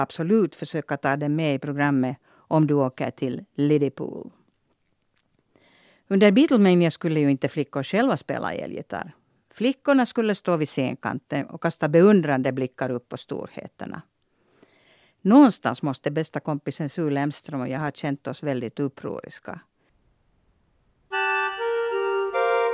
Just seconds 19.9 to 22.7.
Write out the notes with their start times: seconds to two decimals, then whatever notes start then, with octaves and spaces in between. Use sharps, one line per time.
21.13 G4 A5 F#6
21.59 A#4
21.92 G4 F6
22.34 A#4 C5 F5 D6